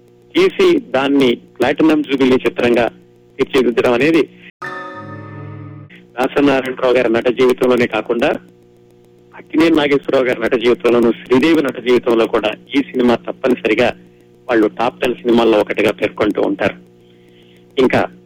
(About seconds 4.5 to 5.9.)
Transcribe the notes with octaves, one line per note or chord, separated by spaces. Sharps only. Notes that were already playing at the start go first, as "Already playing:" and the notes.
F#3 C4 D#4 D#6 A6
G#2 D3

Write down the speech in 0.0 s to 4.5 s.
తీసి దాన్ని ప్లాటినం జూబిలీ చిత్రంగా తీర్చిదిద్దడం అనేది